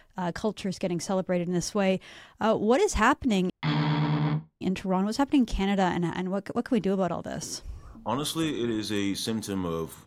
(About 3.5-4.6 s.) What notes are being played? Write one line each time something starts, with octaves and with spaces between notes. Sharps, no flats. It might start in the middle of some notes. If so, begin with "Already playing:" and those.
D#2 D3